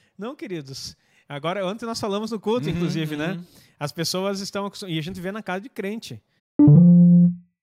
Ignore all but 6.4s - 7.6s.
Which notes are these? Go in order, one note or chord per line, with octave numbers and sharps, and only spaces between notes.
D4
D3
F3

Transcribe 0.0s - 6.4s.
Não, queridos. Agora, ontem nós falamos no culto, uhum, inclusive, né? uhum. né? As pessoas estão. E a gente vê na casa de crente.